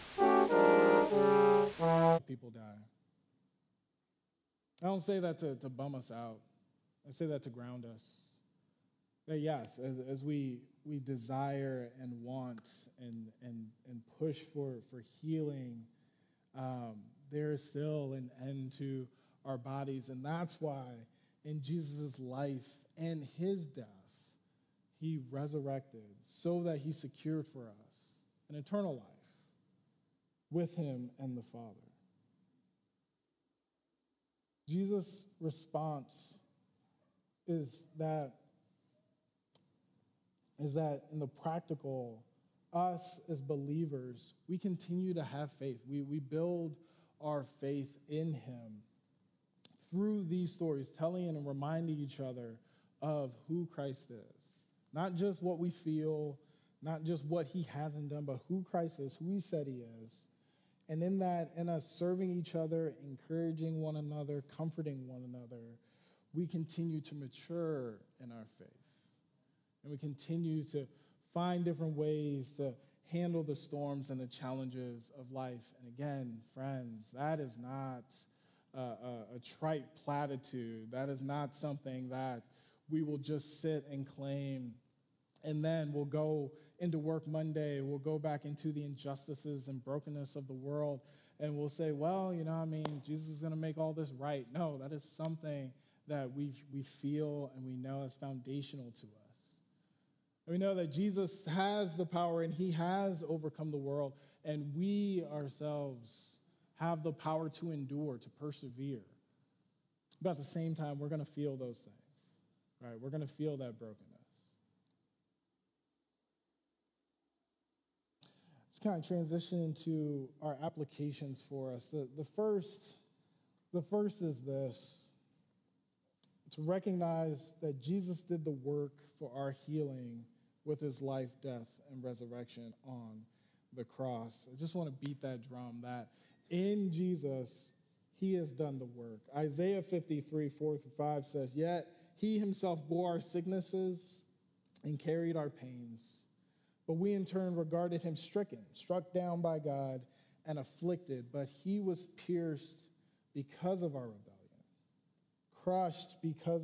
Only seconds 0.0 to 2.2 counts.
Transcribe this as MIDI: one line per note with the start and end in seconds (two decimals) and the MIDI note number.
0.19 0.43 57
0.19 0.43 61
0.19 0.43 66
0.19 0.43 67
0.50 1.04 53
0.50 1.04 55
0.50 1.04 56
0.50 1.04 62
0.50 1.04 63
0.50 1.04 70
1.11 1.65 49
1.11 1.65 55
1.11 1.65 68
1.80 2.15 52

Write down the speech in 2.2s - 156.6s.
people die. I don't say that to, to bum us out. I say that to ground us. That yes, as, as we, we desire and want and, and, and push for, for healing, um, there is still an end to our bodies. And that's why in Jesus' life and his death, he resurrected so that he secured for us an eternal life with him and the Father. Jesus' response is that is that in the practical, us as believers, we continue to have faith. We, we build our faith in Him through these stories, telling and reminding each other of who Christ is. Not just what we feel, not just what He hasn't done, but who Christ is, who He said He is. And in that, in us serving each other, encouraging one another, comforting one another, we continue to mature in our faith. And we continue to find different ways to handle the storms and the challenges of life. And again, friends, that is not a, a, trite platitude. That is not something that we will just sit and claim and then we'll go into work Monday, we'll go back into the injustices and brokenness of the world, and we'll say, well, you know, I mean, Jesus is going to make all this right. No, that is something that we, we feel and we know is foundational to us. And we know that Jesus has the power and he has overcome the world, and we ourselves have the power to endure, to persevere. But at the same time, we're going to feel those things, right? We're going to feel that brokenness. Let's kind of transition into our applications for us. The, the, first, the first is this to recognize that Jesus did the work for our healing with his life, death, and resurrection on the cross. I just want to beat that drum that in Jesus, he has done the work. Isaiah 53, 4 through 5 says, Yet he himself bore our sicknesses and carried our pains. But we in turn regarded him stricken, struck down by God, and afflicted. But he was pierced because of our rebellion, crushed because